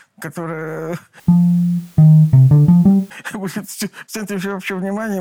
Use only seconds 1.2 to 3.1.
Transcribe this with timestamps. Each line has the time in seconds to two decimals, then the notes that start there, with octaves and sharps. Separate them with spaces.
1.28 F3
1.98 D#3
2.33 C3
2.51 D3
2.68 F3
2.85 G3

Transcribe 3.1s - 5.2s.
будет в центре всеобщего внимания.